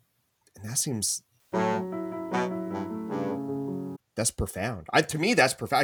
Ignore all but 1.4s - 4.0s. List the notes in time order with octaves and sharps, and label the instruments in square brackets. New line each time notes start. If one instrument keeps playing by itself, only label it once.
[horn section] A2 [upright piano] F#3
[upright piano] F#3
E4
E4
[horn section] B2 [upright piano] F#3
[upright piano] E4
[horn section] G2 [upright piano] E4
[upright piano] A3
[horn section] G2 [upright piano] C#3
[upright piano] C#3
C#3
F#3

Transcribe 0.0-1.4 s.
and that seems